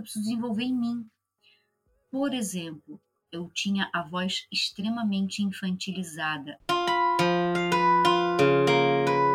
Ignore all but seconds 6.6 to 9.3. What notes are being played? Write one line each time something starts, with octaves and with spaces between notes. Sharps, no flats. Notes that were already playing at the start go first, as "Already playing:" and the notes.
F4
B5
F3
F5
B4
F4
C#3
A#3
B4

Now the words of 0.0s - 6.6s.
preciso desenvolver em mim. Por exemplo, eu tinha a voz extremamente infantilizada,